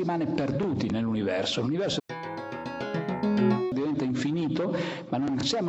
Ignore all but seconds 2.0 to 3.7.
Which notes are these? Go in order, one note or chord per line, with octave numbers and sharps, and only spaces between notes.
E3
G#2
C#4
E2
C#4
G#3
C#3 E3
E2 F#3
G#3 C#4
B2
F#4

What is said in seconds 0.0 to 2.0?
rimane perduti nell'universo, l'universo